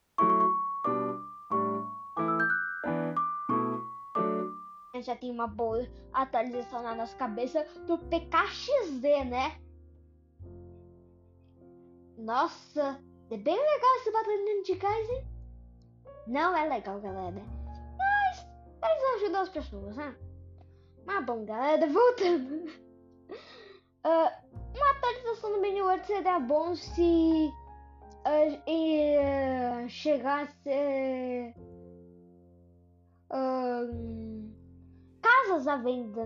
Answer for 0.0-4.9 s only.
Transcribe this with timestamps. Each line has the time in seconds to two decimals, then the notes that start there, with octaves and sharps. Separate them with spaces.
0.18 F#3 A3 E4 C#6
0.30 C#6
0.40 C#6
0.84 B2 G3 D4 D6
1.50 A2 G3 D4 C#6
2.16 E3 A3 E4 D6
2.28 E6
2.40 G6
2.50 F#6
2.84 E3 B3 D4
3.17 D6
3.49 B2 A3 E4 C#6
4.15 F#3 A3 D4 D6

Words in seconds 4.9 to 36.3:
gente já tem uma boa atualização na nossa cabeça do PKXZ, né? Nossa, é bem legal esse batalhão de hein? Não é legal, galera. Mas eles ajudam as pessoas, né? Mas bom, galera, voltando. Uh, uma atualização do Mini World seria bom se uh, uh, chegasse casas à venda,